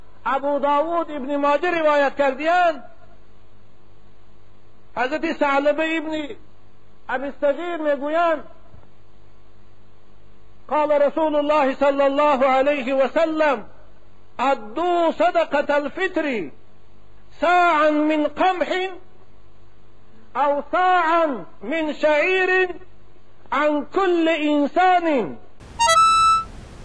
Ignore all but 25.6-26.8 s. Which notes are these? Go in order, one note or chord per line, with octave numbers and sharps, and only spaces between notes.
A#5
E5
E6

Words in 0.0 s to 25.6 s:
ابو داود ابن ماجه روایت کردیان حضرت ثعلبه ابن ابی الصغیر میگویند قال رسول الله صلى الله عليه وسلم ادو صدقة الفطر ساعا من قمح أو ساعا من شعير عن كل إنسان